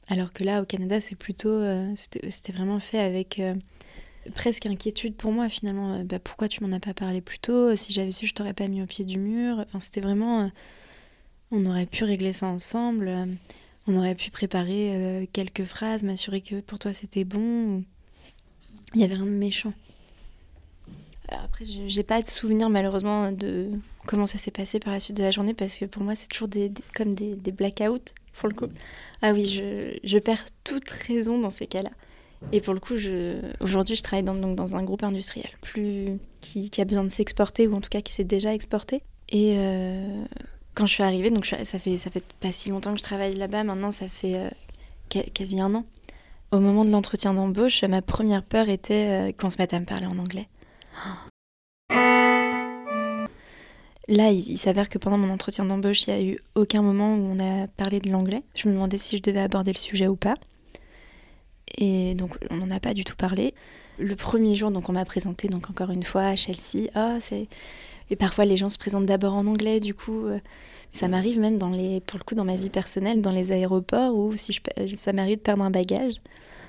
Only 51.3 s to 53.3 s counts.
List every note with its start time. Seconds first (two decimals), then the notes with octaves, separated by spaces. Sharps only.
51.90 B3 A4
52.87 A3 D5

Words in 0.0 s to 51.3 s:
Alors que là, au Canada, c'est plutôt. Euh, c'était vraiment fait avec. Euh, presque inquiétude pour moi finalement. Euh, bah, pourquoi tu m'en as pas parlé plus tôt? Si j'avais su, je t'aurais pas mis au pied du mur. Enfin, c'était vraiment. On aurait pu régler ça ensemble. On aurait pu préparer quelques phrases, m'assurer que pour toi c'était bon. Il y avait rien de méchant. Après, j'ai pas de souvenir malheureusement de comment ça s'est passé par la suite de la journée parce que pour moi c'est toujours des, comme des, des blackouts pour le coup. Ah oui, je, je perds toute raison dans ces cas-là. Et pour le coup, aujourd'hui, je travaille dans, donc dans un groupe industriel plus, qui, a besoin de s'exporter, ou en tout cas qui s'est déjà exporté. Et euh, quand je suis arrivée, donc ça, fait, ça fait pas si longtemps que je travaille là-bas, maintenant ça fait euh, quasi un an. Au moment de l'entretien d'embauche, ma première peur était euh, qu'on se mette à me parler en anglais.